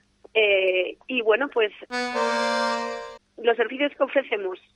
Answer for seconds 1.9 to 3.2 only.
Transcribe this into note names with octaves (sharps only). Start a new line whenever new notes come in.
B3
A#3 C5 D5